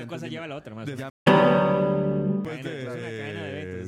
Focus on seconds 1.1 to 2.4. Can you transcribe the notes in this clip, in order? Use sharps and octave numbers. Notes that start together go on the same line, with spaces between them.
D2 F#3 G3 B3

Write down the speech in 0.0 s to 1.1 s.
ya una cosa entendí. lleva a la otra, más. Después